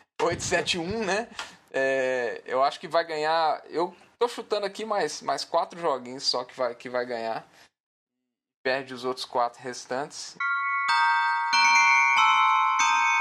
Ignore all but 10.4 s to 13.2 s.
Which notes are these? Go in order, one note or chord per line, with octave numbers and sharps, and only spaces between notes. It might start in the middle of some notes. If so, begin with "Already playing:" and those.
Already playing: C#6 F6 B6 C#7
A#5 D#6 G6
A#5 C#6 F#6 D7
C#7
C7 D7
A5 C6 E6
A#5 D#6 G6 C#7 D#7